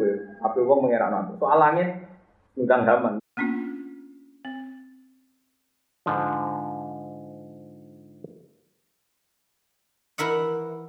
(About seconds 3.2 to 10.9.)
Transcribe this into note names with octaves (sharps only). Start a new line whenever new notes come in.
A#3 B3 C#4 D4 F4
C4
G#2 D3 F3
E3 E4 A#4 E5 F#5